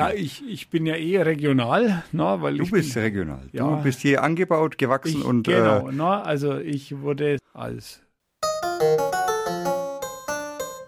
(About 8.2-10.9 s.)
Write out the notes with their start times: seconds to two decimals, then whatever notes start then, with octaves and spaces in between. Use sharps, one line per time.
8.43 D#5
8.63 F4
8.80 D#3
8.98 C#4
9.13 F#4
9.28 A4
9.46 F3
9.65 C#4
10.02 C5
10.28 D4
10.60 C5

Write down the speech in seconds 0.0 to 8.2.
Ja, ich, ich bin ja eh regional. Na, weil du bist bin, regional. Ja, du bist hier angebaut, gewachsen ich, und. Genau, äh, na, also ich wurde als